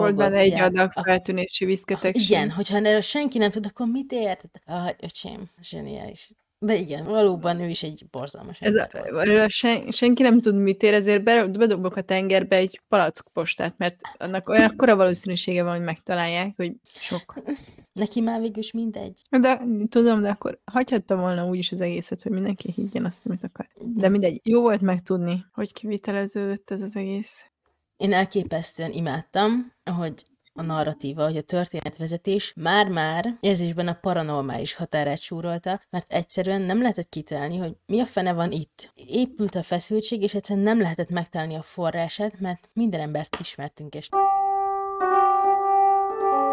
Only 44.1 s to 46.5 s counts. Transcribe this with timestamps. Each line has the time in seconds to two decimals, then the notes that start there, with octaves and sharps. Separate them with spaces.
44.13 G4
45.00 F#4
45.11 G4
45.44 G4
46.10 A4
46.20 G4
46.32 C#4